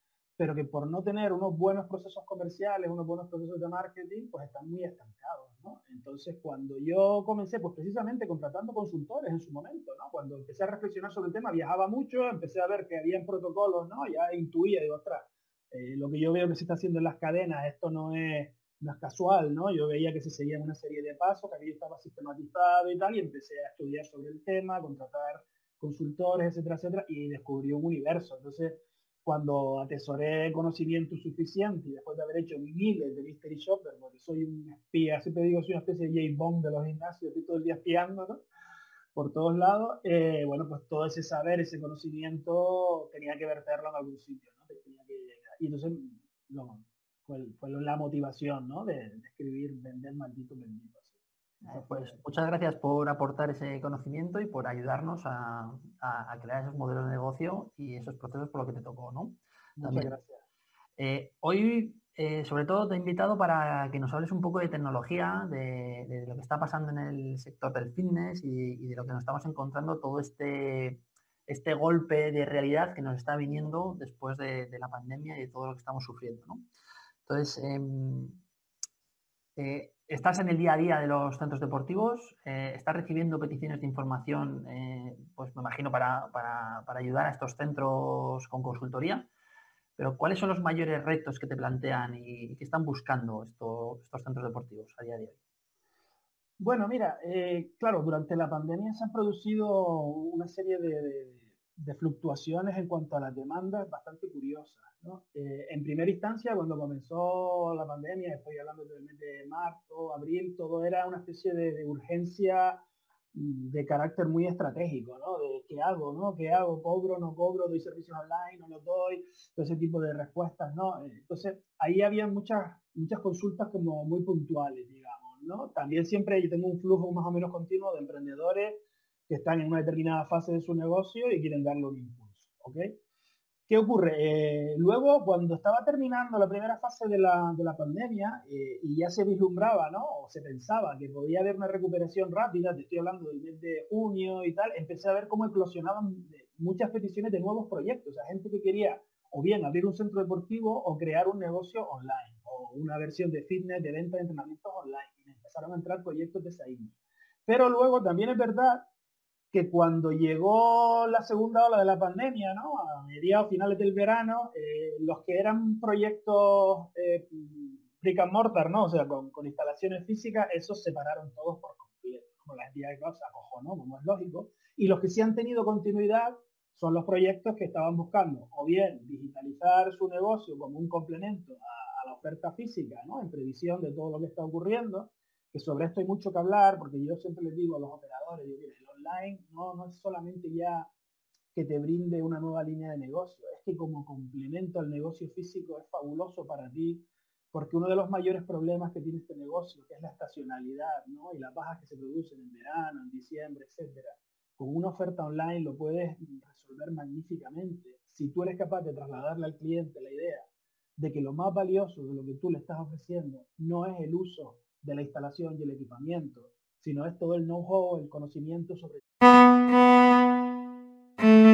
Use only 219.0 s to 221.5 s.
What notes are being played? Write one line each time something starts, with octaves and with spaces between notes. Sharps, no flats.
B3
B3
A3